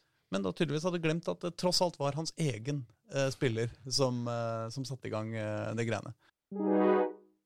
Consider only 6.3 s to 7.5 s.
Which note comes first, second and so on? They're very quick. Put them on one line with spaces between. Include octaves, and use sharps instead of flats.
G3 G#4 D#4 F#4 B4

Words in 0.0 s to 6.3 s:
men da tydeligvis hadde glemt at det tross alt var hans egen eh, spiller som, som satte i gang det greiene.